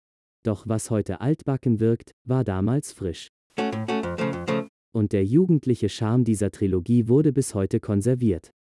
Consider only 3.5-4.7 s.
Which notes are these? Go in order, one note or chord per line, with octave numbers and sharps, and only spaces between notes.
A3 C#4 F#4
A2
A3 C#4 F#4
F2
C#3 F3 A3
F2
C#3 F3 A3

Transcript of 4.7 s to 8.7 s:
Und der jugendliche Charme dieser Trilogie wurde bis heute konserviert.